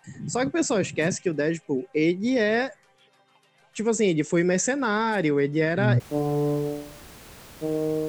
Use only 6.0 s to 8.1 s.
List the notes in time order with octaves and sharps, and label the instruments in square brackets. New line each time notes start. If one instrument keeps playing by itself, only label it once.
[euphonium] D3
D#3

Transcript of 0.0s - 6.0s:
Só que o pessoal esquece que o Deadpool, ele é. Tipo assim, ele foi mercenário, ele era, Uhum.